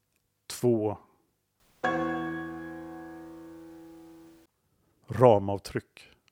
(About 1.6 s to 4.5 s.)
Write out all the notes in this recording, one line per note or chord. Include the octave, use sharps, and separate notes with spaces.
E2 C5 F#5 C#6 G#6